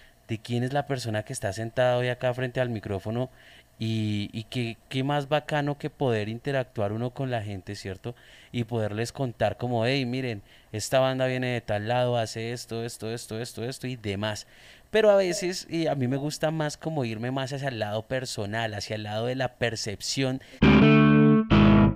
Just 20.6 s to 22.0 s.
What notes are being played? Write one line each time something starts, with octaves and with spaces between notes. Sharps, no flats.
D2 G#3 C4 G4
D3 A3
G#1 B2 G#3 E4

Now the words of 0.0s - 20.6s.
de quién es la persona que está sentada hoy acá frente al micrófono y, y que qué más bacano que poder interactuar uno con la gente, ¿cierto? Y poderles contar como, hey, miren, esta banda viene de tal lado, hace esto, esto, esto, esto, esto y demás. Pero a veces y a mí me gusta más como irme más hacia el lado personal, hacia el lado de la percepción